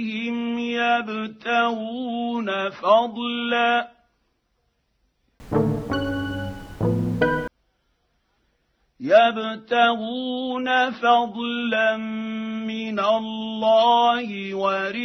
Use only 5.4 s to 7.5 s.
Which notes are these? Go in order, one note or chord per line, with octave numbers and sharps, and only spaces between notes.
A2 D3 D#3 A3 A#3
G2 C#4 F#6
A2 F3 B3
D#3 B3 D#4 B4 F#6 G6